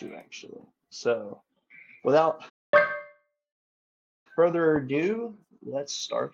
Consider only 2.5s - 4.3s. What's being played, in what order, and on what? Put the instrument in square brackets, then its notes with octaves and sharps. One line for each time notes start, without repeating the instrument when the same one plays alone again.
[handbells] D5 C#6 D#6 G6 A6 C7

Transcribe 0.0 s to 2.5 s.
you, actually. So, without